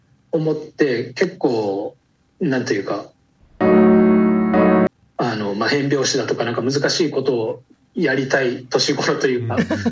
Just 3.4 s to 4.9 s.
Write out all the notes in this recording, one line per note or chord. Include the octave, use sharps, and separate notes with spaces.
A2 F#3 A3 D#4 F#4
A2 F#3 A3 D#4 F#4